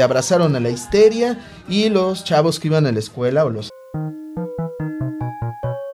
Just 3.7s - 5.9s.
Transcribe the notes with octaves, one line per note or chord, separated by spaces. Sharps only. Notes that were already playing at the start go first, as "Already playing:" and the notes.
Already playing: C5
D#3 D#4
F3 B4
E3
D#3 D#4
C3
B2 G#5
A#2
B2 C#5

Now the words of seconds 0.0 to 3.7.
abrazaron a la histeria y los chavos que iban a la escuela o los